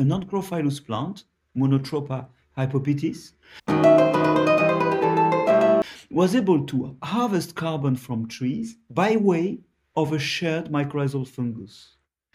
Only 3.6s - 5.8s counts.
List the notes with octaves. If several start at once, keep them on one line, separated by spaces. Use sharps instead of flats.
F#2 D#3 F#3
E5
C5
F#2 D#3 F#3 B4
B4
C5
D#5
G2 E3 G3 D#5
C5
B4
G4
G2 E3 G3 A4
A4
C5
B1 A2 G3 E5
E5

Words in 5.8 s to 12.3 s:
was able to harvest carbon from trees by way of a shared mycorrhizal fungus.